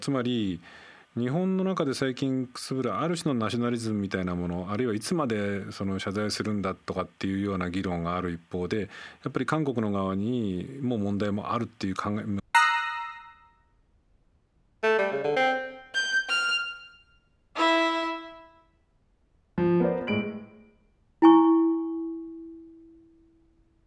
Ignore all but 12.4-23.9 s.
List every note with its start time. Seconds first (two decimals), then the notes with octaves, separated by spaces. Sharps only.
12.54 A#5 D#6 E6 F#6 A#6 C7
14.83 A3
14.99 G3
15.11 C#3
15.24 D3
15.36 C4
15.95 G6
16.29 F6
17.55 E4 E5
19.58 F3
19.80 B3 A#4 C5 D5
20.07 A2 G#3 D7 F#7
21.22 E4 G#5 C#6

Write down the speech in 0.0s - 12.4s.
つまり日本の中で最近くすぶるある種のナショナリズムみたいなものあるいはいつまでその謝罪するんだとかっていうような議論がある一方でやっぱり韓国の側にもう問題もあるっていう考え